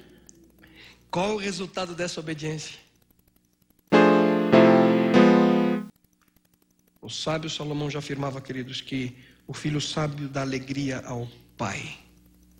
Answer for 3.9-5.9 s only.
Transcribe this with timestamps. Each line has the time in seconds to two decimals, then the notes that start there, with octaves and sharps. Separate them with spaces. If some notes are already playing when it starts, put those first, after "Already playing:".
3.92 F3 A3 D4 G#4 C5
4.52 C3 F3 A3 C4 E4
5.14 F3 G#3 B3